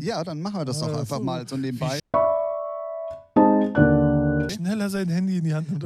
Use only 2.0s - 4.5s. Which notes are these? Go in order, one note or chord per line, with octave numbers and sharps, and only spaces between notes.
D5 E5 B5 C#6
G#3 C4 D#4 C5 D#5 A5
D#2 D3 D5 F#6